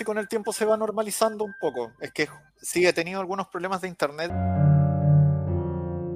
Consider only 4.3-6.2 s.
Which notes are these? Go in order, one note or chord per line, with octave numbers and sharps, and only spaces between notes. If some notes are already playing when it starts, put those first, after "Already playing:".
Already playing: F#2 D#5 F5
D3
D3
F2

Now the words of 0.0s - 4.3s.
si con el tiempo se va normalizando un poco. Es que sí, he tenido algunos problemas de internet